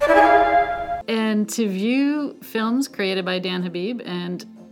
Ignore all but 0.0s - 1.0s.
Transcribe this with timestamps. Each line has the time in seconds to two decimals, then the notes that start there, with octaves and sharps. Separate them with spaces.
0.01 D5
0.08 E4
0.15 G#4
0.22 F5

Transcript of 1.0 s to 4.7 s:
And to view films created by Dan Habib and